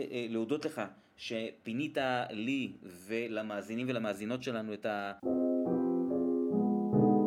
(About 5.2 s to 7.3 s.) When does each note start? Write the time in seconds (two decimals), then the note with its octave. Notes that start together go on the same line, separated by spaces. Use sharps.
5.23 C4 F4 G#4 C5 D#5
5.65 F3 C4 G4 B4
6.08 C4 F4 G#4 D5
6.50 F3 G#3 B3
6.93 D3 G#3 B3 D#4 G4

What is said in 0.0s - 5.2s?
להודות לך שפינית לי ולמאזינים ולמאזינות שלנו את